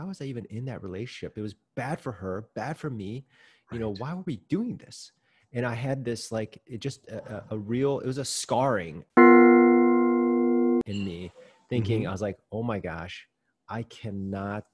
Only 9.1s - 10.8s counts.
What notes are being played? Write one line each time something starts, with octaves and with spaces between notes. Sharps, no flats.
B3 F4 A#4 C7